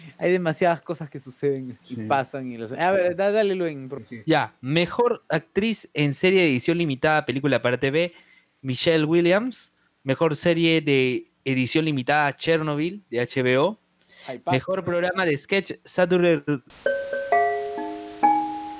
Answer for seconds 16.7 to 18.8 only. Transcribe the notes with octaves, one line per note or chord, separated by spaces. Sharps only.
C#5
C#5
G#4 F5
D#4
D#4 G#5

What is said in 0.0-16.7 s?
Hay demasiadas cosas que suceden Sí. y pasan. Y los... A ver, da- dale, Luen. por- Ya, mejor actriz en serie de edición limitada, película para TV, Michelle Williams. Mejor serie de edición limitada, Chernobyl, de HBO. Mejor programa de sketch, Saturday,